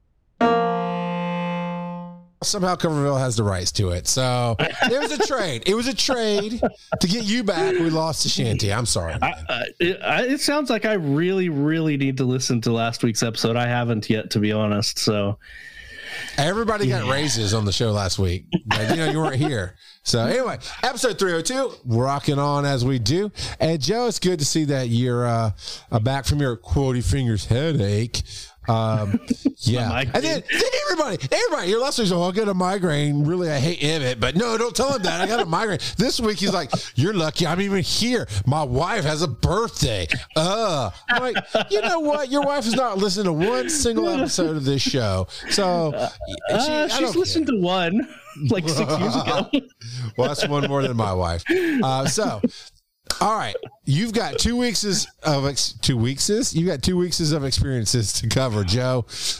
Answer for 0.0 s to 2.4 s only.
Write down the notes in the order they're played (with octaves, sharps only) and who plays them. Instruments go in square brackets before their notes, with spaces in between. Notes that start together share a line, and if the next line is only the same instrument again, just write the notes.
[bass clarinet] F3 [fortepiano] A#3